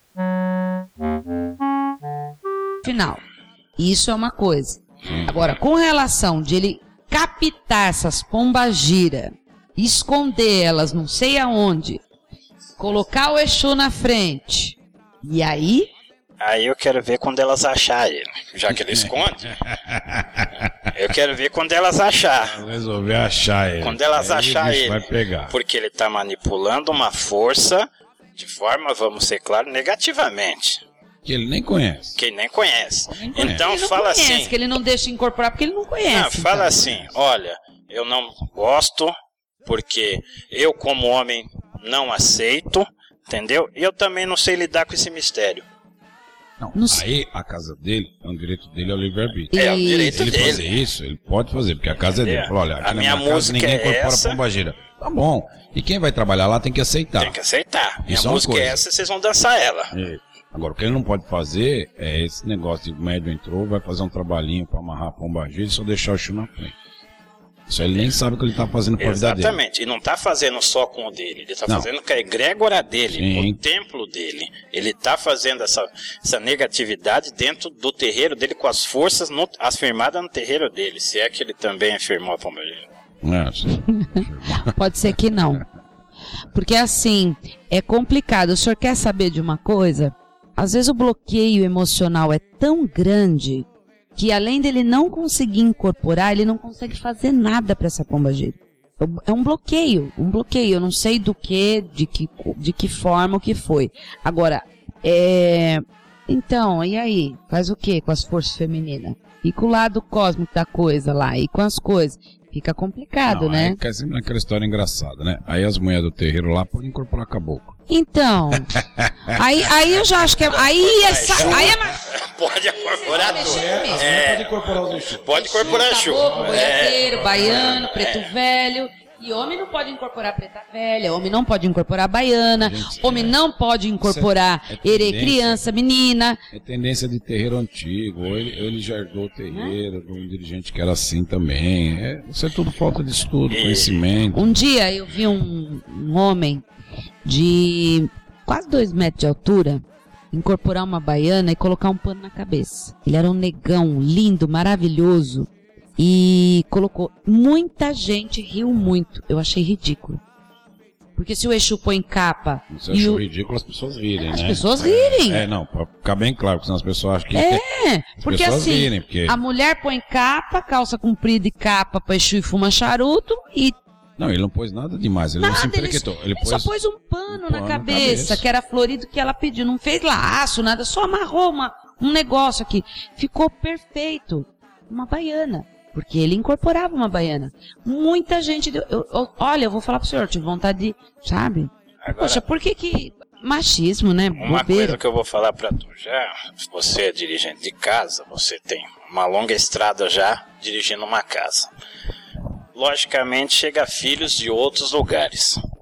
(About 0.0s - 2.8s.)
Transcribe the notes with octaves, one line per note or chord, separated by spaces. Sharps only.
F#3
D#2
F2
C#4
D3
G4